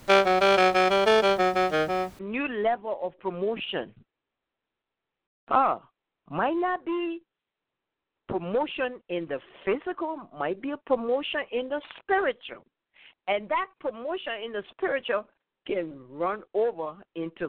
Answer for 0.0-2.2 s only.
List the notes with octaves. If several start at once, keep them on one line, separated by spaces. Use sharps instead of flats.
G3
F#3
G3
F#3
F#3
G3
A3
G3
F#3
F#3
D#3
F#3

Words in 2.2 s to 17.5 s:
new level of promotion. Oh, might not be promotion in the physical, might be a promotion in the spiritual. And that promotion in the spiritual can run over into